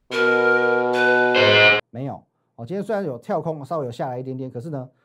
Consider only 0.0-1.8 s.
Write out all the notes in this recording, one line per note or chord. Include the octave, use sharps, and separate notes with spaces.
B2 A#4
B4
G#4 C5